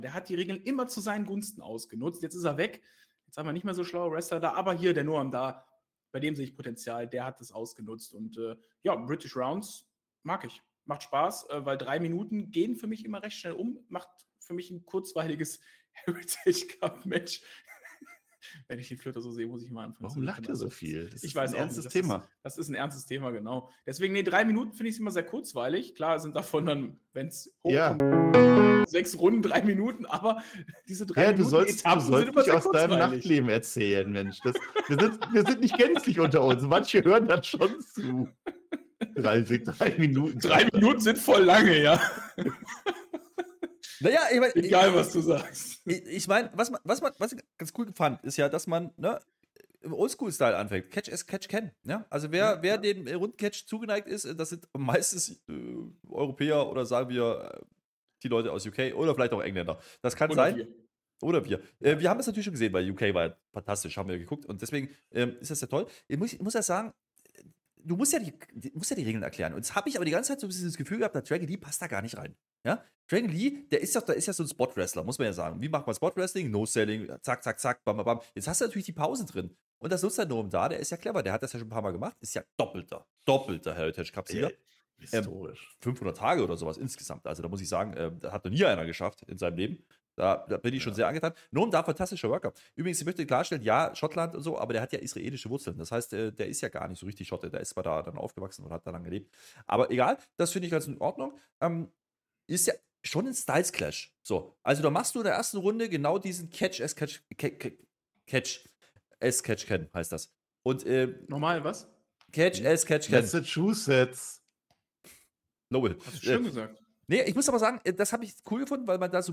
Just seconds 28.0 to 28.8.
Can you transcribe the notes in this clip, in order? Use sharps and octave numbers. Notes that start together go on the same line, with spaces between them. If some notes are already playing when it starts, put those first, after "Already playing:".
Already playing: C#3
E3
B2 B3
G#3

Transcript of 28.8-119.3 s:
sechs Runden, drei Minuten, aber diese drei ja, Minuten du sollst, du sollst nicht aus deinem Nachtleben erzählen, Mensch. Das, wir, sind, wir sind nicht gänzlich unter uns. Manche hören das schon zu. Drei, drei Minuten. Drei Minuten sind voll lange, ja. Naja, ich mein, egal was du sagst. Ich, ich meine, was, man, was, man, was ich ganz cool fand, ist ja, dass man ne, im Oldschool-Style anfängt. Catch as Catch can. Ja? Also wer, ja, wer ja. dem Rundcatch zugeneigt ist, das sind meistens äh, Europäer oder sagen wir äh, die Leute aus UK oder vielleicht auch Engländer. Das kann oder sein. Wir. Oder wir. Äh, wir haben es natürlich schon gesehen, weil UK war fantastisch, haben wir geguckt. Und deswegen ähm, ist das ja toll. Ich muss, ich muss ja sagen, du musst ja die, musst ja die Regeln erklären. Und jetzt habe ich aber die ganze Zeit so ein bisschen das Gefühl gehabt, der Dragon Lee passt da gar nicht rein. Ja? Dragon Lee, der ist ja, der ist ja so ein Spot-Wrestler, muss man ja sagen. Wie macht man Spot-Wrestling? No-Selling, zack, zack, zack, bam, bam, bam. Jetzt hast du natürlich die Pause drin. Und das nutzt er nur um da, der ist ja clever, der hat das ja schon ein paar Mal gemacht, ist ja doppelter, doppelter Heritage Cup-Sieger. Ähm, historisch. Ähm, 500 Tage oder sowas insgesamt. Also da muss ich sagen, äh, da hat noch nie einer geschafft in seinem Leben. Da, da bin ich schon sehr angetan. Nur um da fantastischer Worker. Übrigens, ich möchte klarstellen, ja, Schottland und so, aber der hat ja israelische Wurzeln. Das heißt, äh, der ist ja gar nicht so richtig Schotte. Der ist zwar da dann aufgewachsen und hat da lange gelebt. Aber egal, das finde ich ganz in Ordnung. Ähm, ist ja schon ein Styles Clash. So, also da machst du in der ersten Runde genau diesen Catch as Catch Catch as Catch Can heißt das. Und äh, normal was? Catch as Catch Can. Massachusetts. Lowell. Hast du schön äh, gesagt. Nee, ich muss aber sagen, äh, das habe ich cool gefunden, weil man da so